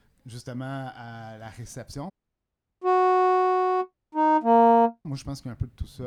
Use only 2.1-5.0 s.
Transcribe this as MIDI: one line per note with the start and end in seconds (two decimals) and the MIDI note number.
2.84 3.80 66
4.15 4.37 63
4.43 4.85 58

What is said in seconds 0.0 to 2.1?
justement à la réception.